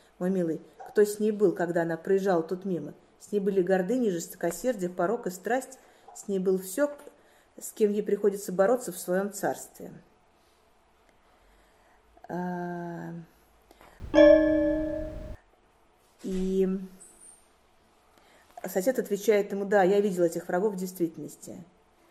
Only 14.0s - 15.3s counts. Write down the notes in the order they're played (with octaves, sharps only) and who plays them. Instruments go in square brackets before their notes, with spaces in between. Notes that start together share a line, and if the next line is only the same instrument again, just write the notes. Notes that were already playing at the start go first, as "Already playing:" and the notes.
[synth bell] D#4 D5 D#5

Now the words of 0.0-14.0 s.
мой милый, кто с ней был, когда она проезжала тут мимо? С ней были гордыни, жестокосердие, порок и страсть. С ней был все, с кем ей приходится бороться в своем царстве. А,